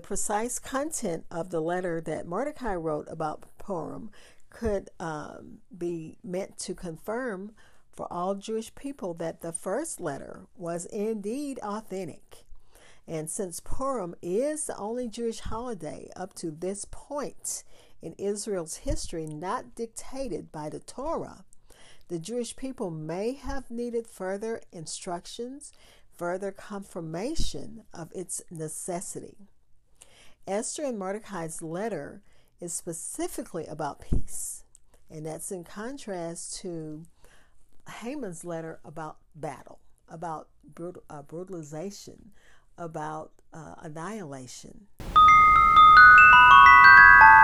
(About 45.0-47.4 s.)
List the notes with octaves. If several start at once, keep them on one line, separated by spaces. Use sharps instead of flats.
D#6
C7
E6
D#6
F#6
E7
B5
C#6
B6
G6
G#6
A5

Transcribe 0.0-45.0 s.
precise content of the letter that Mordecai wrote about Purim could um, be meant to confirm for all Jewish people that the first letter was indeed authentic. And since Purim is the only Jewish holiday up to this point in Israel's history not dictated by the Torah, the Jewish people may have needed further instructions, further confirmation of its necessity. Esther and Mordecai's letter is specifically about peace. And that's in contrast to Haman's letter about battle, about brutal, uh, brutalization, about uh, annihilation.